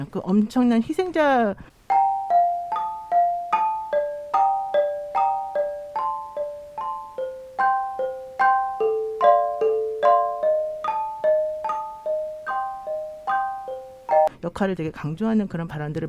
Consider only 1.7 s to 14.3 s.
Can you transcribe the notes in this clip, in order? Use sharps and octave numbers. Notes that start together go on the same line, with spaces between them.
G5 A#5
F5
A5 D#6
F5
A5 D#6
D5
G5 A#5 D#6
D5
G5 A#5 D#6
D5
A5 C6
D5
A5 C6
C5
G5 C6 G6
C5
G5 C6 G6
A4
D5 F5 C6
A4
D5 F5 C6
D#5
A5 D#6
D#5
A5 D#6
D#5
G5 C6 D#6 G6
D#5
G5 C6 D#6 G6
C5
D#5 G5 A#5